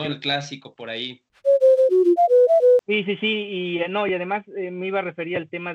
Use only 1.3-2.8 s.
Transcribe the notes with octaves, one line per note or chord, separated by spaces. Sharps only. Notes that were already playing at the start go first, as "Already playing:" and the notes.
C#5
C5
C5
F#4
F4
F5
B4
E5
B4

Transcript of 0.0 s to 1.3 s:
El clásico por ahí.